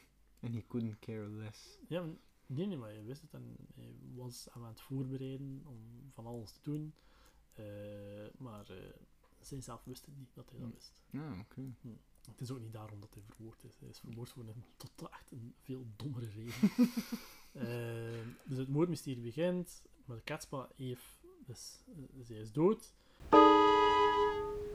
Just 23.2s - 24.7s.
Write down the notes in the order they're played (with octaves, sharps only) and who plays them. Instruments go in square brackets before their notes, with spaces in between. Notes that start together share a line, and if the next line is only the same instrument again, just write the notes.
[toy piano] D#4 A4 D5 [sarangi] G#4 [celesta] A5 D#6 [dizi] B5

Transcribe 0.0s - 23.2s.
En he couldn't care less. Ja, maar- nee, nee, maar hij wist het en hij was hem aan het voorbereiden om van alles te doen. Eh, maar eh, zij zelf wist het niet dat hij dat Hm. wist. Ja, oké. Het is ook niet daarom dat hij vermoord is. Hij is vermoord voor een tot echt een veel dommere reden. Dus het moordmysterie begint, maar de Catspa heeft, dus, zij is dood.